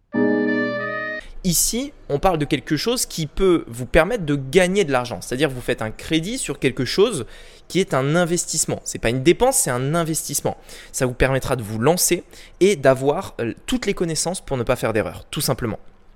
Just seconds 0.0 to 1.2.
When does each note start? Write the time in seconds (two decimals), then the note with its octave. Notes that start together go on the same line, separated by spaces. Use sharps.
0.14 B2 G#3 D#4 G#4 D5
0.47 D5
0.80 D#5